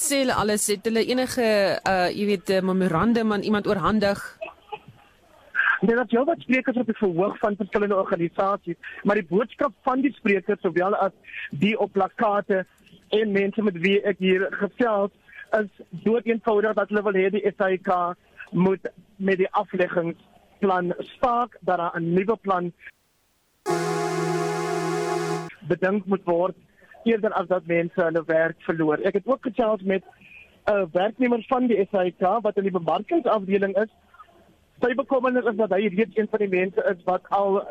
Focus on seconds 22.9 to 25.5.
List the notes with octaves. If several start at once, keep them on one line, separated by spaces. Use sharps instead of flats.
E3 F4 F#4 G#4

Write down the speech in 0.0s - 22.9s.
sê hulle alles het hulle enige uh jy weet memorandum aan iemand oorhandig Dit is jou wat sprekers op die verhoog van verskillende organisasies, maar die boodskap van die sprekers sowel as die op plakate en mense met wie ek hier gesels is dood eenvoudig dat hulle wil hê die SAIK moet met die afleggingsplan staak dat daar 'n nuwe plan